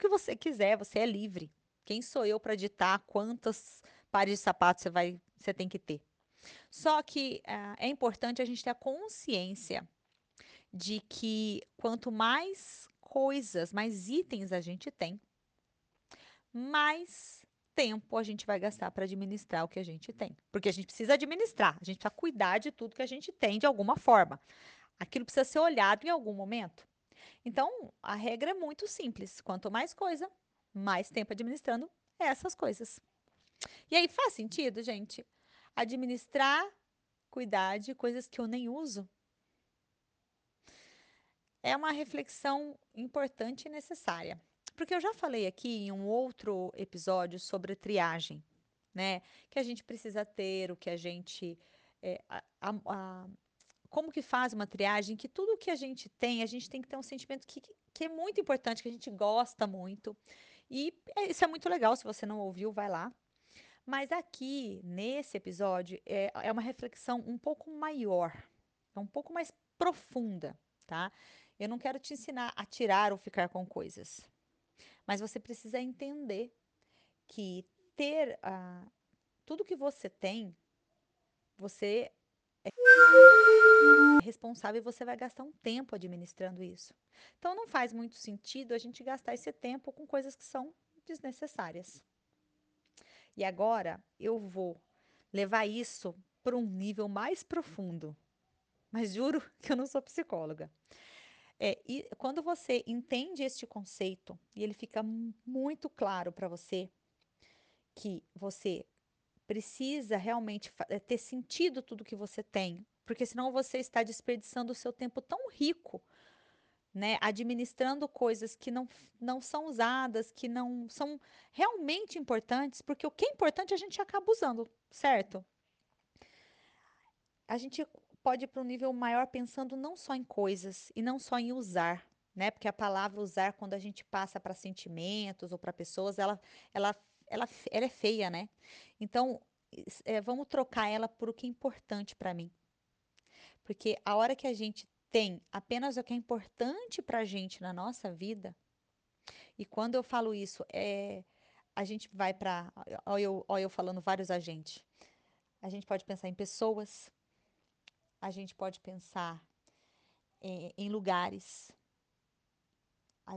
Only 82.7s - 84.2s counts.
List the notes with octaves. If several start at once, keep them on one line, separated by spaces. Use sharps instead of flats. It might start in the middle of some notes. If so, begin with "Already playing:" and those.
B4
G6
E4 F6
C5
A4
A4
A4
D4
D4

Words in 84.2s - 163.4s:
responsável e você vai gastar um tempo administrando isso. Então não faz muito sentido a gente gastar esse tempo com coisas que são desnecessárias. E agora eu vou levar isso para um nível mais profundo. Mas juro que eu não sou psicóloga. É, e quando você entende este conceito e ele fica muito claro para você que você precisa realmente eh, ter sentido tudo que você tem, porque senão você está desperdiçando o seu tempo tão rico, né, administrando coisas que não, não são usadas, que não são realmente importantes, porque o que é importante a gente acaba usando, certo? A gente pode ir para um nível maior pensando não só em coisas e não só em usar, né? Porque a palavra usar, quando a gente passa para sentimentos ou para pessoas, ela, ela, ela, ela é feia, né? Então, é, vamos trocar ela por o que é importante para mim. Porque a hora que a gente tem apenas o que é importante para a gente na nossa vida, e quando eu falo isso, é, a gente vai para. Olha eu, olha eu falando vários agentes. A gente pode pensar em pessoas, a gente pode pensar em, em lugares, a